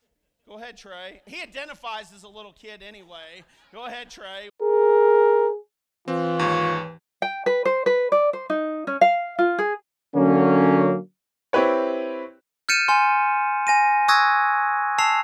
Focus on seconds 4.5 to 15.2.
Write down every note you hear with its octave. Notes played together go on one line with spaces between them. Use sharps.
G#4 A#4
E3 C4 F4
D#2 G#2 C#5
G5
B4
C5
B4
D5
C5
D#4
C#4
F5
F4
G#4
D3 F#3 A#3 C#4
C4 E4 G4 B4 C#5
F6 G6 A6 C#7 D#7 E7
G#5 C6
G#5 A#6 D#7
C#6 D#6 E6 F#6 G#6 A#6
A5 E6 C7 F7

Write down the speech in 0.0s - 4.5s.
Go ahead, Trey. He identifies as a little kid anyway. Go ahead, Trey.